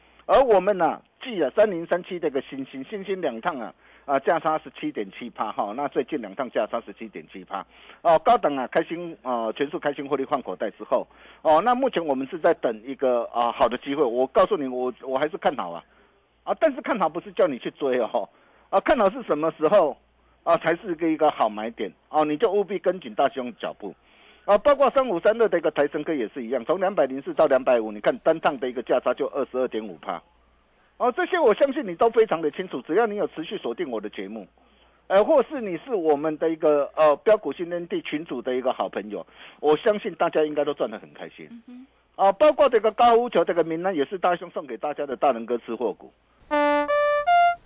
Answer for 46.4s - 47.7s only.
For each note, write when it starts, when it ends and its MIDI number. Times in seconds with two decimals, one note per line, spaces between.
46.51 46.83 62
46.88 47.20 74
47.27 47.50 77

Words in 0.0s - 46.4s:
而我们呢、记了三零三七这个星星，星星两趟啊啊价差十七点七趴哈，那最近两趟价差十七点七趴。哦，高等啊开心啊全数开心获利换口袋之后哦，那目前我们是在等一个啊好的机会，我告诉你，我我还是看好啊啊，但是看好不是叫你去追哦啊，看好是什么时候啊才是一个一个好买点。哦，你就务必跟紧大兄脚步。啊，包括三五三二的一个台升科也是一样，从两百零四到两百五，你看单趟的一个价差就二十二点五趴，哦，这些我相信你都非常的清楚，只要你有持续锁定我的节目，呃，或是你是我们的一个呃标股新天地群组的一个好朋友，我相信大家应该都赚得很开心。啊，包括这个高乌球这个名单也是大兄送给大家的大人哥吃货股，